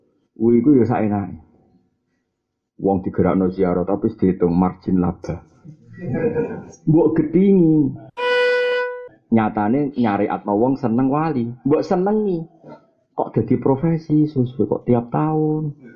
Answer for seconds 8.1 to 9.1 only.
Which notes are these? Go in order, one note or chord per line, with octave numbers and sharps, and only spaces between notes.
B4